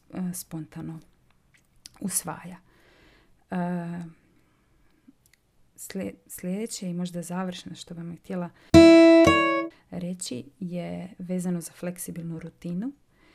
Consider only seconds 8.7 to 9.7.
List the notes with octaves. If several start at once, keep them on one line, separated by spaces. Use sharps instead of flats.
E4
C#5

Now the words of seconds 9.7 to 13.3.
reći je vezano za fleksibilnu rutinu